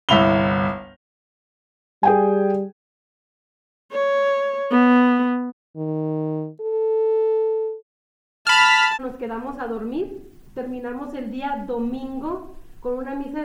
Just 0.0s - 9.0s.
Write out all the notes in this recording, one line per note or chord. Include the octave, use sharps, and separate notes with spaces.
G1 C2 E4 B5 F7 G7
G3 G#4 G5 G#5
C#5
B3
D#3
A4
A5 B5 F6